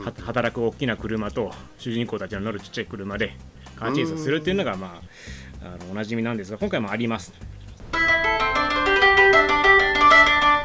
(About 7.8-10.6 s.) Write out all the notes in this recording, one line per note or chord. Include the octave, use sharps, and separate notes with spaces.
E4 E5
E4
A4
C4
D4 D5
D4
C5
G4
B4
G4
G4 B4
D4 E5
D4 D5
G4 E5
D4
D4
D5
D4 E5
D4
D4 D5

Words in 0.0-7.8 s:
は働く大きな車と主人公たちの乗るちっちゃい車でカーチェイスをするっていうのがまああのおなじみなんですが今回もあります。